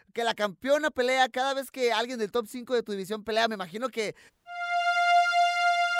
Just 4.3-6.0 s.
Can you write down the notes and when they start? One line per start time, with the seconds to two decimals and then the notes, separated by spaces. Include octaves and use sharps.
4.45 F5